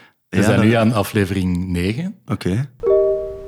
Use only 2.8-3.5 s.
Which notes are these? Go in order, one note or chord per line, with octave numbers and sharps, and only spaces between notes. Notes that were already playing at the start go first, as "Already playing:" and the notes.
G4 A#4 D#5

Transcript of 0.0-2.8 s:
We Ja, zijn nu aan aflevering 9, Oké.